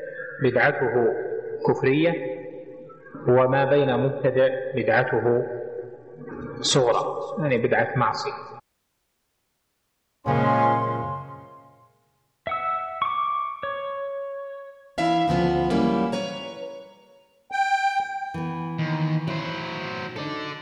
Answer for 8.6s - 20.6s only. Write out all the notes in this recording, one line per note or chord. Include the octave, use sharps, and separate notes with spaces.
F#2 A#2 C#3 F3 G#3 C#4 A#4 C6
E5 F#5 E6
C#6 D6
C#5
E3 D4 E4 E5 F5
D2 C#3 F3 B3
E3 F#3 G3 A#3 C#4 E4
B4 C#5 A#5
G5
E3 B3
D#2
F#3 E4 C5
D#4 A4 D5